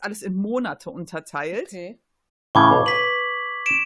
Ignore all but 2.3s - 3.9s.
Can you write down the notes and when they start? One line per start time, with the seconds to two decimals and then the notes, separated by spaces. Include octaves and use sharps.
2.55 A2 C#3 E3 C#6 D6 G#6
2.71 B1 F5
2.86 B4 B6 F#7
3.66 D7 E7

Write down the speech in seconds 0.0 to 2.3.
alles in Monate unterteilt. Okay.